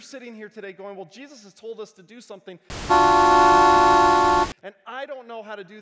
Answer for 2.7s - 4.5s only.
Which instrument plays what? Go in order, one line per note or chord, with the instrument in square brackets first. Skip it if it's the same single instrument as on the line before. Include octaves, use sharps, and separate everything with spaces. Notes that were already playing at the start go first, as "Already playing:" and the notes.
[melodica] D4 F4 F#4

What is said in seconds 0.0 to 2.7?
sitting here today going, Well, Jesus has told us to do something,